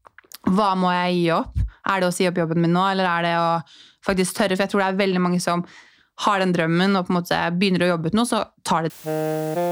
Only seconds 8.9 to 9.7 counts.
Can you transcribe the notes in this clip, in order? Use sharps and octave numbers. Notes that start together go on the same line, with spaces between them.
D#3
F3